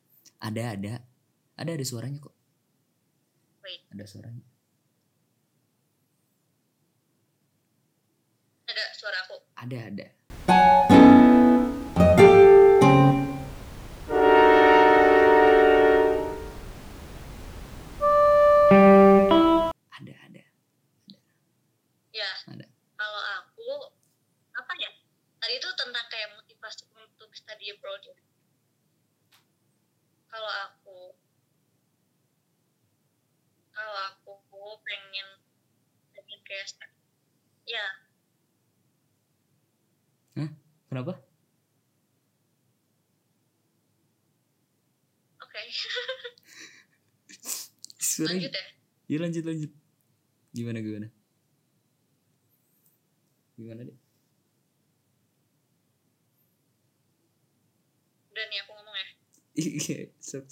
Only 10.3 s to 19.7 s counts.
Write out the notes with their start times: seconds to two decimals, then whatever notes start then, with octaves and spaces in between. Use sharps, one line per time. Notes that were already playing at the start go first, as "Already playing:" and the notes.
10.48 C#5 F#5 G#5 A5
10.89 B3 C#4 D#4 E4 A4
11.96 F2 D#5
12.18 G4 A4 F5
12.81 C#3 C4
14.11 D4 D#4 F#4 G4 A4 A#4
18.02 D5
18.71 G3
19.31 E4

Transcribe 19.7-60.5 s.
Ada ada. Ya. Ada. Kalau aku apa ya? Tadi itu tentang kayak motivasi untuk study abroad ya. kalau aku kalau aku pengen pengen kayak ya kenapa oke Suara lanjut ya Iya lanjut lanjut. Gimana gimana? Gimana deh? udah nih aku ngomong ya